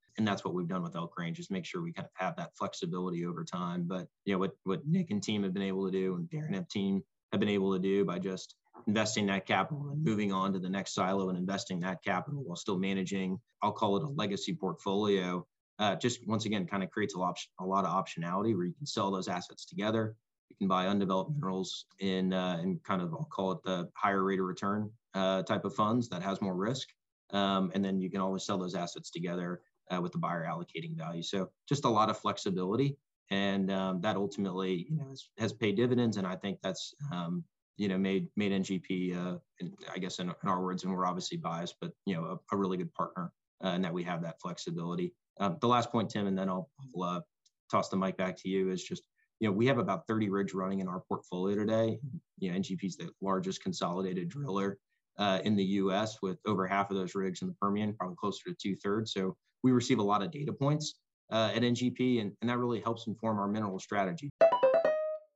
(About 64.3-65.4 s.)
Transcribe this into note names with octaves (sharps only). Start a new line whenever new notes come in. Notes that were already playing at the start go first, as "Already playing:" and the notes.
E5
B5
C5
E5
D#5